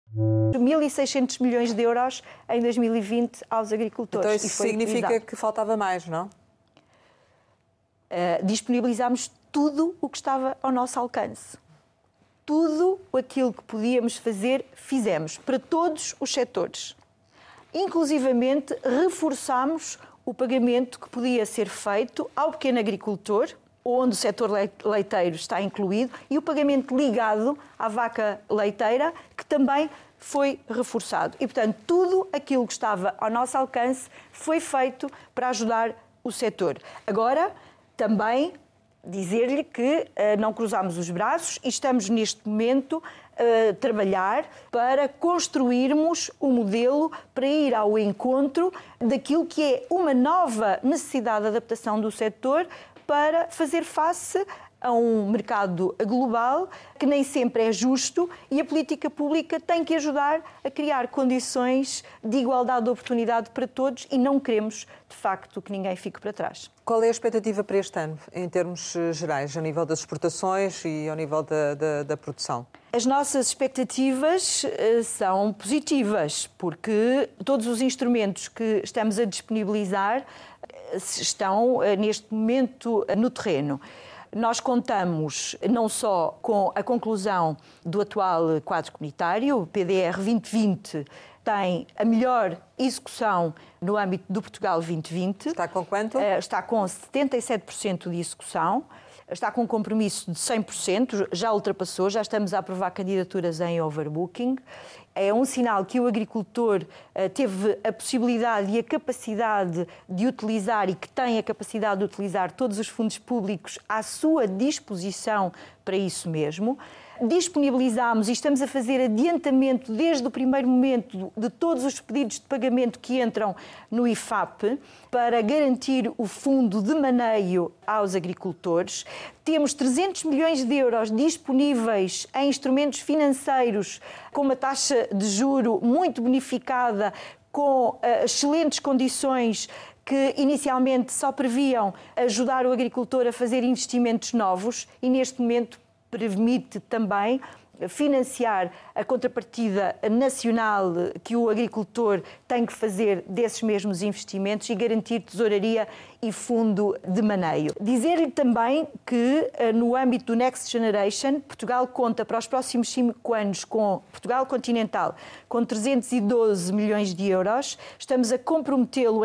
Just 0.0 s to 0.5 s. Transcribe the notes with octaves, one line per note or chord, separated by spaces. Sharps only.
A2